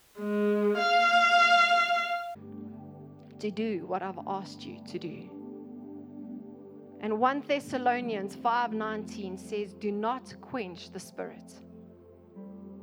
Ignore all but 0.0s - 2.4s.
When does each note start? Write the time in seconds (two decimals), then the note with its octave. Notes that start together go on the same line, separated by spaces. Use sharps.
0.19 G#3
0.78 F5